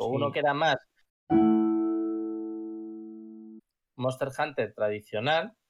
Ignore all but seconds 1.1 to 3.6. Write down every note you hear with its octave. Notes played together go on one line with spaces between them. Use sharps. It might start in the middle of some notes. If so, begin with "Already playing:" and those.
A3 E4 F#5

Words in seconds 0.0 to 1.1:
Sí. Uno que era más